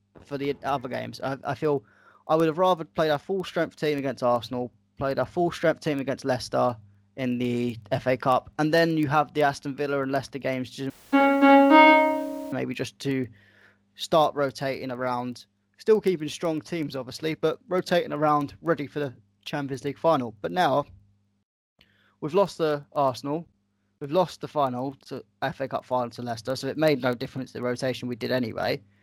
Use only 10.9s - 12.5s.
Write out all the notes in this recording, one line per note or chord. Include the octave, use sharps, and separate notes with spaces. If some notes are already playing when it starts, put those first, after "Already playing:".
C#4
C#4
D#4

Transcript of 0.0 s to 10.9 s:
for the other games. I, I feel I would have rather played our full strength team against Arsenal, played our full strength team against Leicester in the FA Cup, and then you have the Aston Villa and Leicester games, just